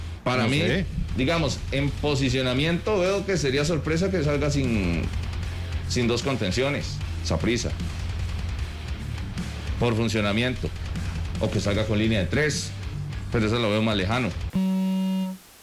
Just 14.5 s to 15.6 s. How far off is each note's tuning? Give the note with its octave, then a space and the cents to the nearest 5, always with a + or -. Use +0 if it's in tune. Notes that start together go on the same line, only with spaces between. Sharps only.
F#3 +35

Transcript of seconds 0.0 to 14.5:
para mí, digamos, en posicionamiento veo que sería sorpresa que salga sin, sin dos contenciones, prisa Por funcionamiento. O que salga con línea de tres. Pero eso lo veo más lejano.